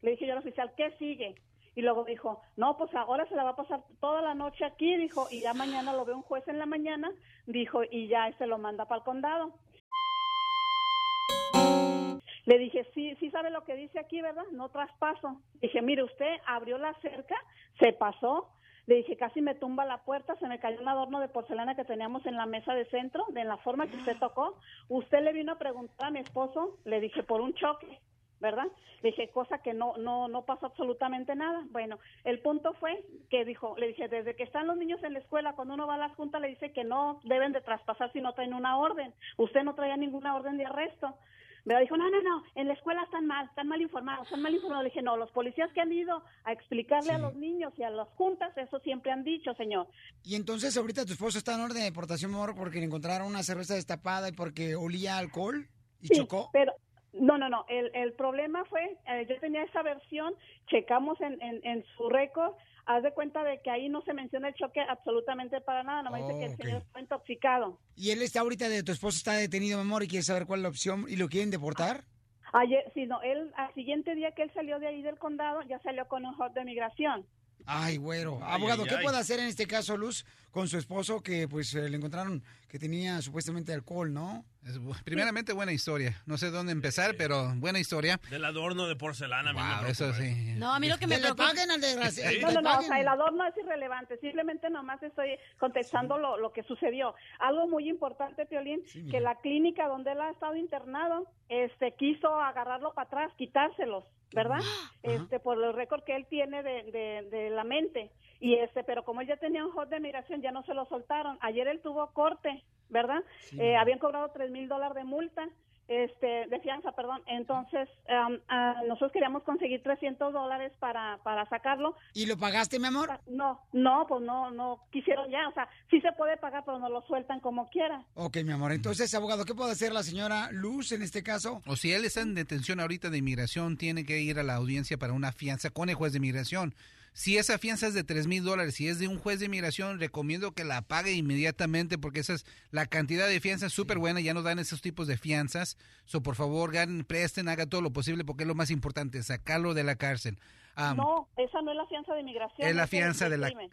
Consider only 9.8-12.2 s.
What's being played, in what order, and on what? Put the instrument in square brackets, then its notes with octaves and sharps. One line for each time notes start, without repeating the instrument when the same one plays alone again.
[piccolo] C6
[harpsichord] C#5
F#3 C4 C#4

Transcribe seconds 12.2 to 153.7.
Le dije, sí, sí sabe lo que dice aquí, ¿verdad? No traspaso. Dije, mire, usted abrió la cerca, se pasó. Le dije, casi me tumba la puerta, se me cayó un adorno de porcelana que teníamos en la mesa de centro, de la forma que usted tocó. Usted le vino a preguntar a mi esposo, le dije, por un choque, ¿verdad? Le dije, cosa que no, no, no pasó absolutamente nada. Bueno, el punto fue que dijo, le dije, desde que están los niños en la escuela, cuando uno va a las juntas, le dice que no deben de traspasar si no traen una orden. Usted no traía ninguna orden de arresto. Me dijo, no, no, no, en la escuela están mal, están mal informados, están mal informados. Le dije, no, los policías que han ido a explicarle a los niños y a las juntas, eso siempre han dicho, señor. Y entonces ahorita tu esposo está en orden de deportación, amor, porque le encontraron una cerveza destapada y porque olía alcohol y Sí, chocó. Pero no, no, no. El, el problema fue, eh, yo tenía esa versión, checamos en, en, en su récord, haz de cuenta de que ahí no se menciona el choque absolutamente para nada, nomás dice Oh, que el señor está intoxicado. Y él está ahorita de tu esposo está detenido, mi amor, y quiere saber cuál es la opción y lo quieren deportar. Ayer, sí, no, él, al siguiente día que él salió de ahí del condado, ya salió con un hot de migración. Ay, güero. Abogado, ay, ¿qué ay. puede hacer en este caso, Luz, con su esposo que pues eh, le encontraron que tenía supuestamente alcohol, ¿no? Es primeramente, buena historia. No sé dónde empezar, pero buena historia. Del adorno de porcelana. a mí me Wow, eso sí. No, a mí lo que me preocupa... paguen al desgraciado. Sí. No, no, no, o sea, el adorno es irrelevante, simplemente nomás estoy contestando lo, lo que sucedió. Algo muy importante, Piolín, que la clínica donde él ha estado internado, este, quiso agarrarlo para atrás, quitárselos, ¿verdad? Este, por el récord que él tiene de, de, de la mente. Y este, pero como él ya tenía un hot de migración, ya no se lo soltaron. Ayer él tuvo corte, ¿verdad? Eh, habían cobrado tres mil dólares de multa. Este, de fianza, perdón. Entonces, ah, nosotros queríamos conseguir 300 dólares para, para sacarlo. ¿Y lo pagaste, mi amor? No, no, pues no, no quisieron ya. O sea, sí se puede pagar, pero no lo sueltan como quiera. Ok, mi amor. Entonces, abogado, ¿qué puede hacer la señora Luz en este caso? O si él está en detención ahorita de inmigración, tiene que ir a la audiencia para una fianza con el juez de inmigración. Si esa fianza es de tres mil dólares, si es de un juez de inmigración, recomiendo que la pague inmediatamente porque esa es la cantidad de fianza es súper buena, ya no dan esos tipos de fianzas. So, por favor, ganen, presten, haga todo lo posible porque es lo más importante, sacarlo de la cárcel. Am, no, esa no es la fianza de migración. es la fianza de la... crimen.